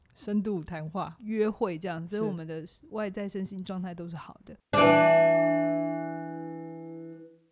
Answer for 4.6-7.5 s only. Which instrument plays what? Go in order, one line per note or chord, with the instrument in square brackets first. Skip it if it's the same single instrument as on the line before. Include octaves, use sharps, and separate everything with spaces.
[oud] E3 D4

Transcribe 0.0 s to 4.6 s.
深度谈话、约会这样，所以我们的外在身心状态都是好的。